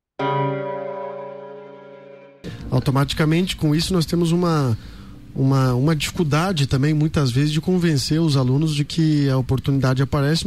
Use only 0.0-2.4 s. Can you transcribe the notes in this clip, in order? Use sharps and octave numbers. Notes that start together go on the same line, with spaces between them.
C#3 G3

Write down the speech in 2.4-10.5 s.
Automaticamente, com isso, nós temos uma, uma, uma dificuldade também, muitas vezes, de convencer os alunos de que a oportunidade aparece,